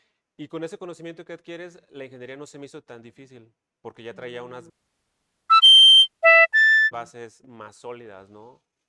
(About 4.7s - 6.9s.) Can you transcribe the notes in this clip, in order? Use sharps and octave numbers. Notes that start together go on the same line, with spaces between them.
E6
G7
E5
A6